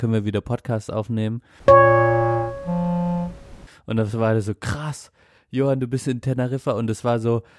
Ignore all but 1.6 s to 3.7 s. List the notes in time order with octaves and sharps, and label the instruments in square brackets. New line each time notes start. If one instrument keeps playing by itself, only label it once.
[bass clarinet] A#2 [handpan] C#5
[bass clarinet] F3